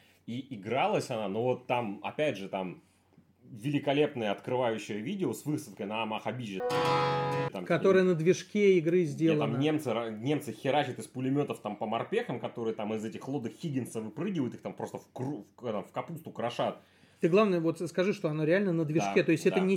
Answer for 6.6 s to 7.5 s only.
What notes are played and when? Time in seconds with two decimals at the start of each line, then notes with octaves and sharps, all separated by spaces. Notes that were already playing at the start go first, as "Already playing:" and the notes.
Already playing: B3 F#4
6.70 F#2 C#3 E3 C#4 E4
6.85 E4 G#4
7.32 C#3 E3